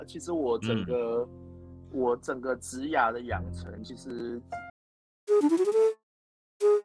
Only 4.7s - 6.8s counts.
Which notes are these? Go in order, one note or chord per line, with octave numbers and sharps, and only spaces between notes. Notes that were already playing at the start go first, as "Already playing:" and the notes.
G#4
D4
E4
F#4
G#4
A4
G#4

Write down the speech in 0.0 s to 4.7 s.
其实我整个、嗯、我整个职涯的养成，其实